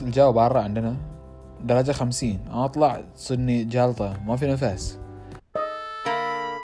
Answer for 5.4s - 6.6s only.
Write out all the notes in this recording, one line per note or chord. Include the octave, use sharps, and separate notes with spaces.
A4 D#5
D3 A#3 B5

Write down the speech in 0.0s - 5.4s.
الجو برا عندنا؟ درجة خمسين. أنا أطلع تصيرني جلطة. ما في نفس.